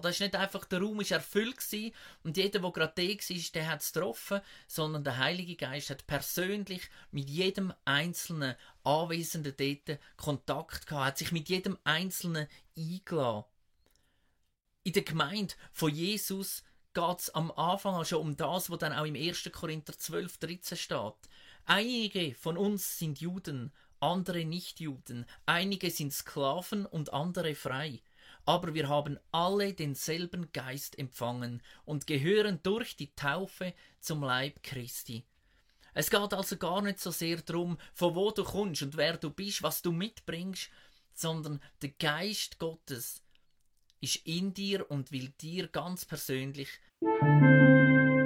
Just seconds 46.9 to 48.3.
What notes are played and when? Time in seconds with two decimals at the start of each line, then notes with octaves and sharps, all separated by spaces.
47.02 E4 A4
47.21 D3 A4
47.40 C4 C5
47.60 C4
47.80 C4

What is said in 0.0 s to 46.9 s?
da ist nicht einfach, der Raum ist erfüllt gewesen und jeder, der gerade da war, der hat es getroffen, sondern der Heilige Geist hat persönlich mit jedem einzelnen Anwesenden dort Kontakt gehabt, hat sich mit jedem einzelnen eingeladen. In der Gemeinde von Jesus geht es am Anfang schon um das, was dann auch im 1. Korinther 12, 13 steht. Einige von uns sind Juden, andere Nichtjuden, einige sind Sklaven und andere frei. aber wir haben alle denselben Geist empfangen und gehören durch die Taufe zum Leib Christi. Es geht also gar nicht so sehr darum, von wo du kommst und wer du bist, was du mitbringst, sondern der Geist Gottes ist in dir und will dir ganz persönlich